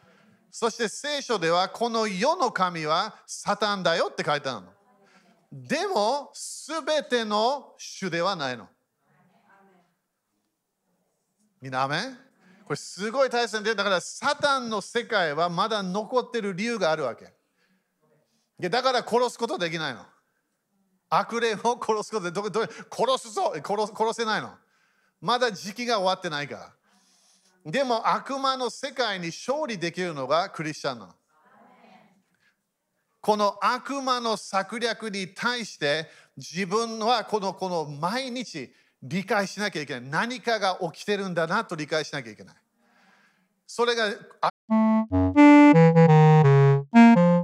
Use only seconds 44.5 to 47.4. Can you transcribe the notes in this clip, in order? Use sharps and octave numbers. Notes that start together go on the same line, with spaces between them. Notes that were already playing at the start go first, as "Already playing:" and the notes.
A3
F#2
D4
E3
E3
D#3
C#3
A#3
F3